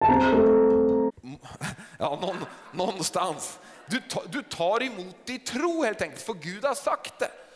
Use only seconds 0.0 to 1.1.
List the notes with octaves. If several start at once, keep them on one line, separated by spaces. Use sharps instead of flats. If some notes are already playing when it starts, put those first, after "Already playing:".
A5
C4 A#5
A3